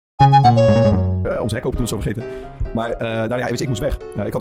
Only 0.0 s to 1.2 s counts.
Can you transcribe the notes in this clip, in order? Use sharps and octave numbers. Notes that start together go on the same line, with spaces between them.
C#3 G#5
G#5
A#2 F#5
C#5
G#2
A#2
G#2
F#2